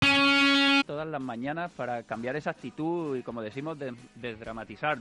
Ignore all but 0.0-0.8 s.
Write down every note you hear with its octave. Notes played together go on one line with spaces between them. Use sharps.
C#4